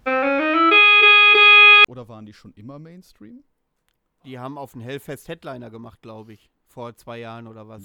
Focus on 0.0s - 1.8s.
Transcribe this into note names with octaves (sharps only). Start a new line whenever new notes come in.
C4
C#4
D#4
E4
G#4
G#4
G#4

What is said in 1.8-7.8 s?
Oder waren die schon immer Mainstream? Die haben auf den Hellfest Headliner gemacht, glaube ich. Vor zwei Jahren oder was.